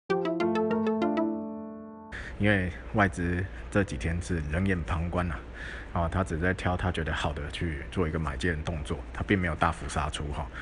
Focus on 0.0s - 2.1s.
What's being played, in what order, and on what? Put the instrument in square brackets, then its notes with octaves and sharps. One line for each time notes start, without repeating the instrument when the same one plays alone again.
[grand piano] F3 [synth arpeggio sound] G4
[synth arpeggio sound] E4
[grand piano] A3 [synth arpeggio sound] F4
[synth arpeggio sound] A4
[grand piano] A3 [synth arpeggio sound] A#4
[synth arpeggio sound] A4
[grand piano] D4 [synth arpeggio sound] F4
[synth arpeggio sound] E4